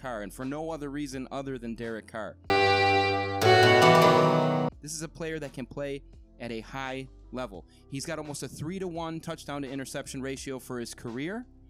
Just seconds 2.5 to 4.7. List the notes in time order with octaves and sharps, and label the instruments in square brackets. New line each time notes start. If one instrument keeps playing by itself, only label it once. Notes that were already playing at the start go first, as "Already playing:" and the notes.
Already playing: [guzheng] G2 [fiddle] G4
[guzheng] A2 [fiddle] F#4
[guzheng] B2
E3 G3
G3
D#3 F#3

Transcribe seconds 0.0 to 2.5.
Carr and for no other reason other than Derek Carr.